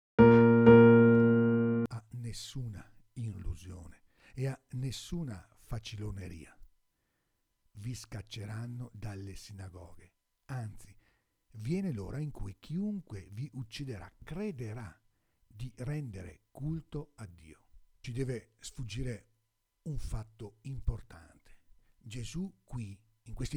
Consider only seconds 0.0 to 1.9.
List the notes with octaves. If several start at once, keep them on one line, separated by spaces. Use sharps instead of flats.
A#2 A#4
A#2 A#4